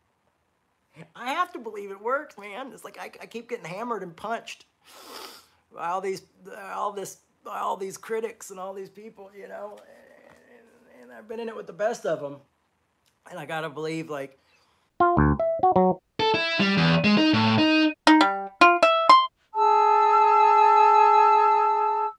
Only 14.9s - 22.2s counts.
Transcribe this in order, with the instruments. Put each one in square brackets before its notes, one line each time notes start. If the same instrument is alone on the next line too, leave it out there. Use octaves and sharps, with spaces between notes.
[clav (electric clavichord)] F4
D2
E5
F#4
F#3
[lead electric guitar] A4
E4
G3
E2
G#3
D#4
A2
D#4
[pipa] D#4
G3
F4
E5
C6
[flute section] G#4 A5 E6